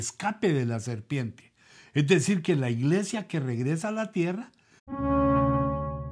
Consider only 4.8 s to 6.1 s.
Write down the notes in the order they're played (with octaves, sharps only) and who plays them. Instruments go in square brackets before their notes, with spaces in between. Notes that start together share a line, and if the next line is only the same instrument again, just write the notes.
[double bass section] D2 C3 C#4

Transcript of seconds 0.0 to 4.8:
escape de la serpiente. Es decir, que la iglesia que regresa a la tierra